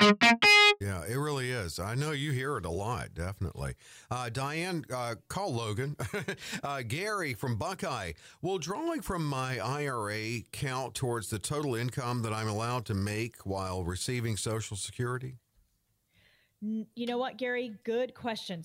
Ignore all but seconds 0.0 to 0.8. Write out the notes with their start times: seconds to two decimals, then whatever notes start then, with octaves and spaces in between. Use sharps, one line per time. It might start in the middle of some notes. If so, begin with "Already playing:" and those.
0.02 G#3
0.23 A#3
0.44 G#4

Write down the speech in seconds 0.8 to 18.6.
Yeah, it really is. I know you hear it a lot, definitely. Uh, Diane, uh, call Logan. uh, Gary from Buckeye. Will drawing from my IRA count towards the total income that I'm allowed to make while receiving Social Security? You know what, Gary? Good question.